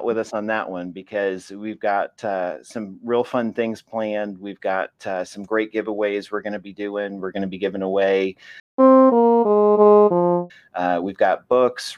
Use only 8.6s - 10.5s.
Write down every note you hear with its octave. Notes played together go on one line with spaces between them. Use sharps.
C4
A#3
G#3
G#3
F3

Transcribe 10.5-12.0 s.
Uh, we've got books,